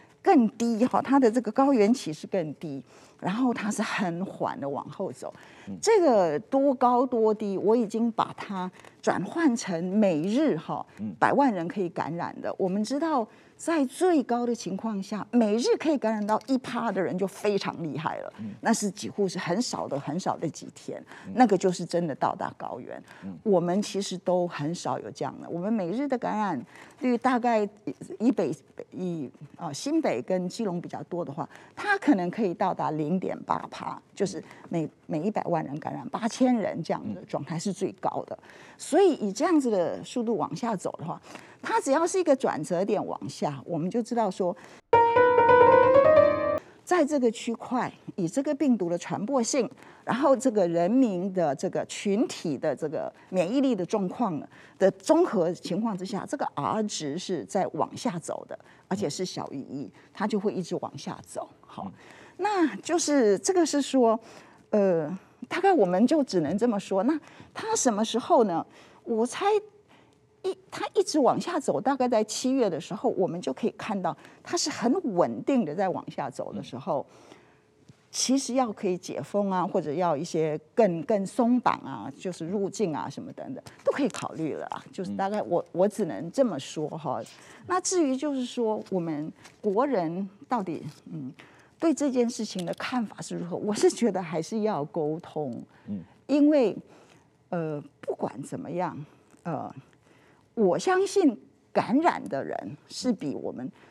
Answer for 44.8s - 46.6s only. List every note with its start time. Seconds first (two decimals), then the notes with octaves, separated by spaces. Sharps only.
44.93 A#4
45.16 B4
45.38 A#4
45.49 B4
45.61 A#4
45.66 C5
45.72 B4
45.83 C5
45.94 C#5
46.05 D#5
46.16 D5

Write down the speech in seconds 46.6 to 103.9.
在这个区块，以这个病毒的传播性，然后这个人民的这个群体的这个免疫力的状况 的综合情况之下，这个 R 值是在往下走的，而且是小于一，它就会一直往下走。好，那就是这个是说，呃，大概我们就只能这么说。那它什么时候呢？我猜。一，它一直往下走，大概在七月的时候，我们就可以看到它是很稳定的在往下走的时候，其实要可以解封啊，或者要一些更更松绑啊，就是入境啊什么等等，都可以考虑了啊。就是大概我我只能这么说哈。那至于就是说我们国人到底嗯对这件事情的看法是如何，我是觉得还是要沟通。嗯。因为呃，不管怎么样，呃，我相信感染的人是比我们